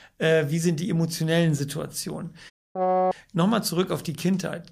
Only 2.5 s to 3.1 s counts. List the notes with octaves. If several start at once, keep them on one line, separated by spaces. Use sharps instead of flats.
F#3